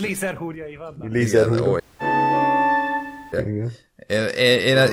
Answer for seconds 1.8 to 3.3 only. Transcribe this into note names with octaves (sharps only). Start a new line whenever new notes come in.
C#3 B3 D#4 A5
C#4 D4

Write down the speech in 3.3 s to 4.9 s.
igen. igen. Én, én, én